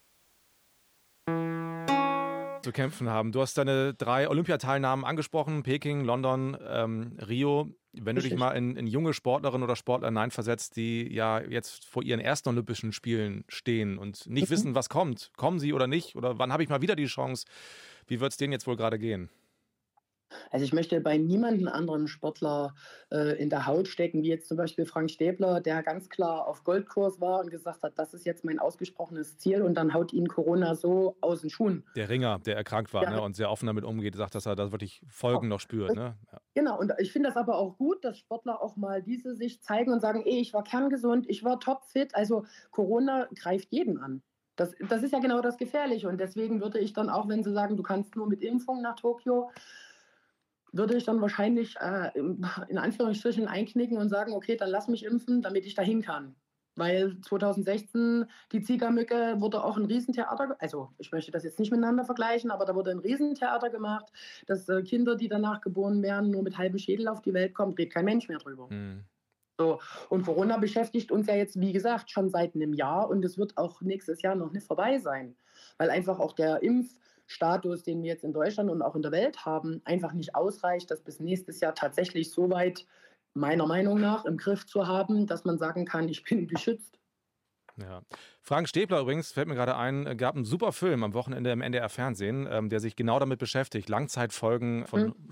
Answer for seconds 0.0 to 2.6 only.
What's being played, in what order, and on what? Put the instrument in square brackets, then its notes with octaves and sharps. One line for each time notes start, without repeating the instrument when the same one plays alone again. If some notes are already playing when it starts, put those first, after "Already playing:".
[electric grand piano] E3
[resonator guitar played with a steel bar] C#4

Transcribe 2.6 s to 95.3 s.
zu kämpfen haben. Du hast deine drei Olympiateilnahmen angesprochen, Peking, London, ähm, Rio. Wenn du dich mal in, in junge Sportlerinnen oder Sportler hineinversetzt, die ja jetzt vor ihren ersten Olympischen Spielen stehen und nicht mhm. wissen, was kommt, kommen sie oder nicht, oder wann habe ich mal wieder die Chance, wie wird es denen jetzt wohl gerade gehen? Also ich möchte bei niemandem anderen Sportler äh, in der Haut stecken, wie jetzt zum Beispiel Frank Stäbler, der ganz klar auf Goldkurs war und gesagt hat, das ist jetzt mein ausgesprochenes Ziel und dann haut ihn Corona so aus den Schuhen. Der Ringer, der erkrankt war ja. ne, und sehr offen damit umgeht, sagt, dass er da wirklich Folgen noch spürt. Ne? Ja. Genau, und ich finde das aber auch gut, dass Sportler auch mal diese sich zeigen und sagen, ey, ich war kerngesund, ich war topfit. Also Corona greift jeden an. Das, das ist ja genau das Gefährliche. Und deswegen würde ich dann auch, wenn Sie sagen, du kannst nur mit Impfung nach Tokio, würde ich dann wahrscheinlich äh, in Anführungsstrichen einknicken und sagen, okay, dann lass mich impfen, damit ich dahin kann. Weil 2016 die Ziegermücke wurde auch ein Riesentheater, also ich möchte das jetzt nicht miteinander vergleichen, aber da wurde ein Riesentheater gemacht, dass äh, Kinder, die danach geboren werden, nur mit halbem Schädel auf die Welt kommen, redet kein Mensch mehr drüber. Mhm. So. Und Corona beschäftigt uns ja jetzt, wie gesagt, schon seit einem Jahr und es wird auch nächstes Jahr noch nicht vorbei sein, weil einfach auch der Impf- Status, den wir jetzt in Deutschland und auch in der Welt haben, einfach nicht ausreicht, dass bis nächstes Jahr tatsächlich so weit meiner Meinung nach im Griff zu haben, dass man sagen kann, ich bin geschützt. Ja. Frank Stäbler übrigens, fällt mir gerade ein, gab einen super Film am Wochenende im NDR Fernsehen, ähm, der sich genau damit beschäftigt. Langzeitfolgen von mhm.